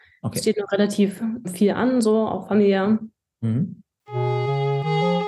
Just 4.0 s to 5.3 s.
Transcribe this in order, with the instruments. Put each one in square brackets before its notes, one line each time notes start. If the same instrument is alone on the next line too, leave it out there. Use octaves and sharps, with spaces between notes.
[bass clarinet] B2 [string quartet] G#4
[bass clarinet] C#3
[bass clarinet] D#3 [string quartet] G#4
[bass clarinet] F3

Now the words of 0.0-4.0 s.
Okay. Es steht noch relativ viel an, so auch familiär. Mhm.